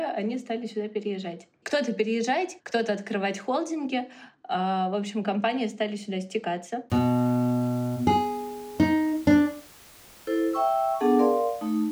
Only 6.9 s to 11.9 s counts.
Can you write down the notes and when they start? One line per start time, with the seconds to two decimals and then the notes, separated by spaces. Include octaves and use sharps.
6.92 B2
8.07 G#4
8.80 D#4
9.27 D4
10.27 E4 A4 C5
10.53 E5 G5 C#6 E6
11.00 B3 D4 G#4 A4 F#5 A5
11.19 A#4 D5 F5 C6
11.61 A3 D#4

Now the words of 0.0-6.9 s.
они стали сюда переезжать. Кто-то переезжать, кто-то открывать холдинги, а, в общем, компании стали сюда стекаться,